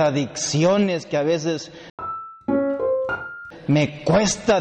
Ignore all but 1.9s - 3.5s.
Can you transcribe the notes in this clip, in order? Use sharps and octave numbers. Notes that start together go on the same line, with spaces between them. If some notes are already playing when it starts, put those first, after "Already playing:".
E6
C#4
C5
F6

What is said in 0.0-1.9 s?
adicciones que a veces